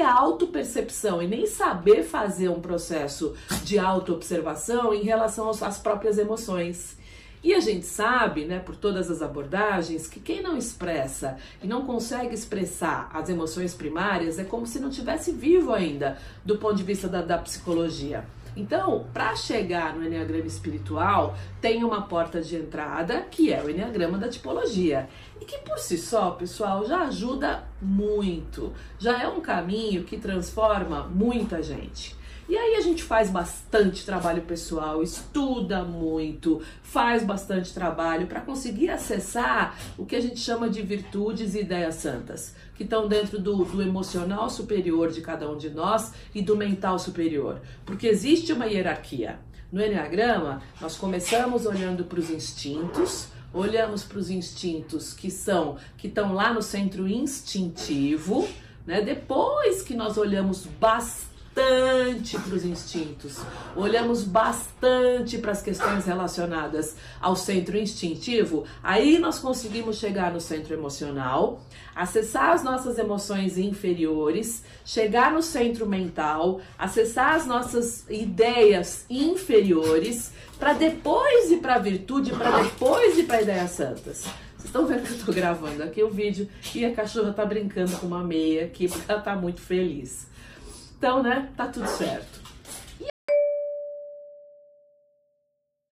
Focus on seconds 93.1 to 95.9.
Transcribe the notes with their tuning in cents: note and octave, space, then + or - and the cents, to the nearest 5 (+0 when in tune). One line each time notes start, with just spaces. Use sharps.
D5 -15